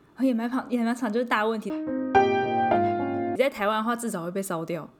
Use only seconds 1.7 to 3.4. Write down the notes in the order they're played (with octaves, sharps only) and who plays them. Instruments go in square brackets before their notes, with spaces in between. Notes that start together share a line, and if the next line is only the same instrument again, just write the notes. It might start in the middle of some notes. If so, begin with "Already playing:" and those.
Already playing: [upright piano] D#4
C4
A#2 G4 G5
A#2
G#2 F4 F5
C#4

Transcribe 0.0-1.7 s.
掩埋场，掩埋场就是大问题。